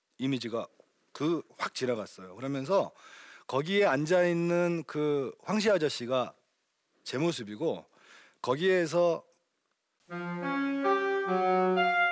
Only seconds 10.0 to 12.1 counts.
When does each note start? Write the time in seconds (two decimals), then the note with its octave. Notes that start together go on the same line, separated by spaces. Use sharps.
10.10 F3
10.43 C#4
10.84 G4
11.28 F#3
11.76 F5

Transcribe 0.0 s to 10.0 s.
이미지가 그 확 지나갔어요. 그러면서 거기에 앉아 있는 그 황씨 아저씨가 제 모습이고 거기에서